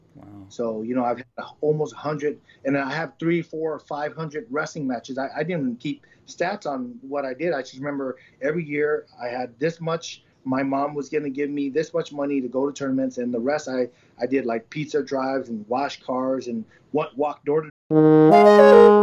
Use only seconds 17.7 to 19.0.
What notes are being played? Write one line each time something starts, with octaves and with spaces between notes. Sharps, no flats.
D#3
G#3 F5
D#5
C#5
A#4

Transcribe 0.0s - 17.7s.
Wow. So you know, I've had almost 100, and I have three, four, five hundred wrestling matches. I, I didn't keep stats on what I did. I just remember every year I had this much. My mom was going to give me this much money to go to tournaments, and the rest I I did like pizza drives and wash cars and walk door to